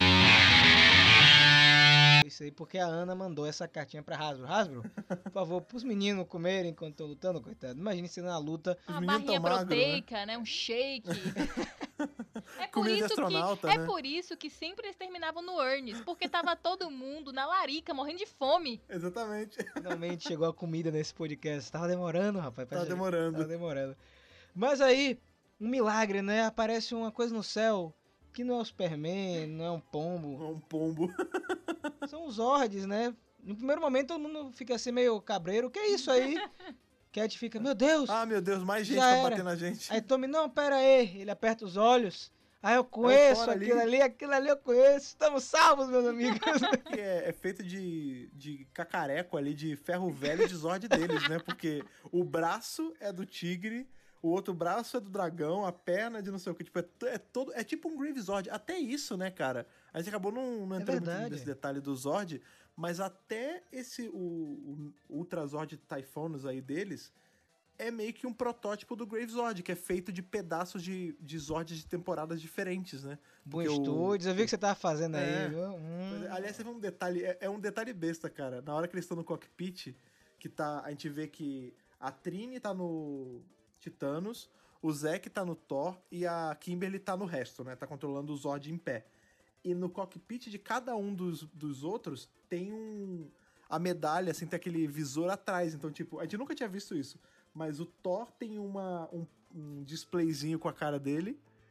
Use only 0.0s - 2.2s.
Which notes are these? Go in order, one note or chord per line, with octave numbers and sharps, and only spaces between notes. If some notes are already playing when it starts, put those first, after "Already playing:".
Already playing: F#2
A2
F#2
E2
E2
E2
F#2
A2
D3